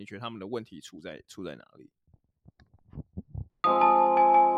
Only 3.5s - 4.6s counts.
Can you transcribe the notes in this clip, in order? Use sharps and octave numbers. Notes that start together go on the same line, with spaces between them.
F3 G#3 C4 D#6
A5
G#5
G#5